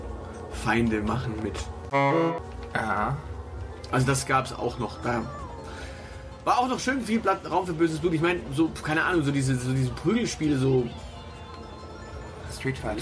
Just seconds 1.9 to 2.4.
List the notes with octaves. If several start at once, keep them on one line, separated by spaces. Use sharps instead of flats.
C#3
E3